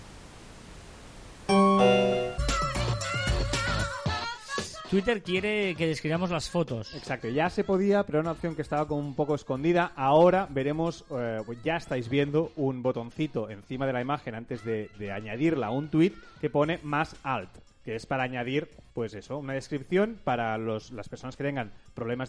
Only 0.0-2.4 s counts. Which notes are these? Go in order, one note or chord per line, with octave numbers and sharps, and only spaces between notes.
G3 G5 C#6
B2 F5